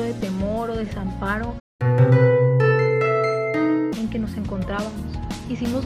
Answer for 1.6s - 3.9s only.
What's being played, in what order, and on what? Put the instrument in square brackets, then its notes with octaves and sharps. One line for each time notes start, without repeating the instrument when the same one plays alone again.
[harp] B2
C3
B4
A4
C7
E5
C7
D#4